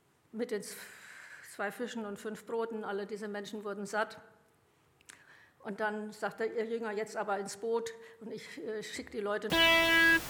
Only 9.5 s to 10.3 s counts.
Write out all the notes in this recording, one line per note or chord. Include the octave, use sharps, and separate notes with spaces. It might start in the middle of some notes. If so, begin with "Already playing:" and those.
E4